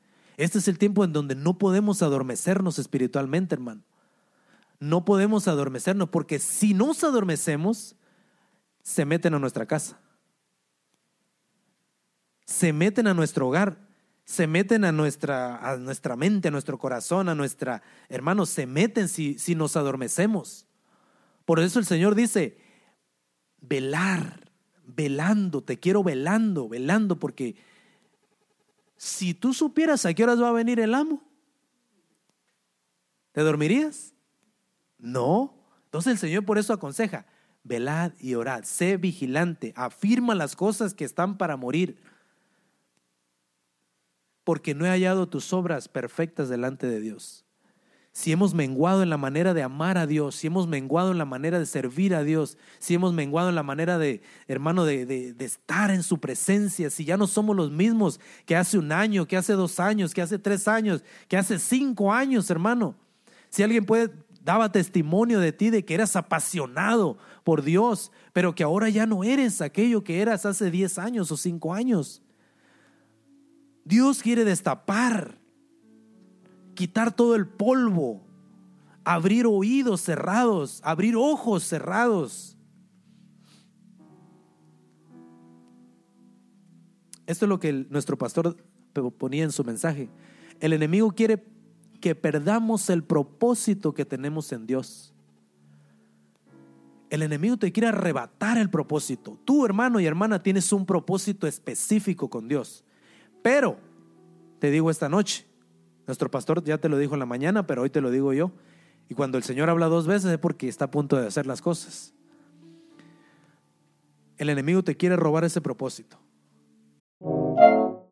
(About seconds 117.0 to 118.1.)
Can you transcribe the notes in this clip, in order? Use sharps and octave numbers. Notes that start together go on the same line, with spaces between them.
E2 C3 D#3 F#3
A2 F#3 A3 C4 D#5 F5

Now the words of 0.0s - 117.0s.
Este es el tiempo en donde no podemos adormecernos espiritualmente, hermano. No podemos adormecernos porque si nos adormecemos, se meten a nuestra casa. Se meten a nuestro hogar, se meten a nuestra, a nuestra mente, a nuestro corazón, a nuestra... Hermanos, se meten si, si nos adormecemos. Por eso el Señor dice, velar, velando, te quiero velando, velando, porque si tú supieras a qué horas va a venir el amo, ¿te dormirías? No. Entonces el Señor por eso aconseja, velad y orad, sé vigilante, afirma las cosas que están para morir, porque no he hallado tus obras perfectas delante de Dios si hemos menguado en la manera de amar a Dios, si hemos menguado en la manera de servir a Dios, si hemos menguado en la manera de, hermano, de, de, estar en su presencia, si ya no somos los mismos que hace un año, que hace dos años, que hace tres años, que hace cinco años, hermano. Si alguien puede, daba testimonio de ti de que eras apasionado por Dios, pero que ahora ya no eres aquello que eras hace diez años o cinco años. Dios quiere destapar quitar todo el polvo, abrir oídos cerrados, abrir ojos cerrados. Esto es lo que nuestro pastor ponía en su mensaje. El enemigo quiere que perdamos el propósito que tenemos en Dios. El enemigo te quiere arrebatar el propósito. Tú, hermano y hermana, tienes un propósito específico con Dios. Pero, te digo esta noche, nuestro pastor ya te lo dijo en la mañana, pero hoy te lo digo yo. Y cuando el Señor habla dos veces es porque está a punto de hacer las cosas. El enemigo te quiere robar ese propósito.